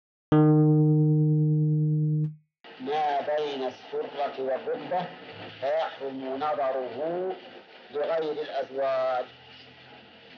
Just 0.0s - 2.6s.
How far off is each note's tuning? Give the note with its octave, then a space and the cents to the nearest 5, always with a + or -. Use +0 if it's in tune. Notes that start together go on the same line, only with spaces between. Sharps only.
D#3 -30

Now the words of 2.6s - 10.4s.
ما بين السرة والركبة. فيحرم نظره لغير الأزواج.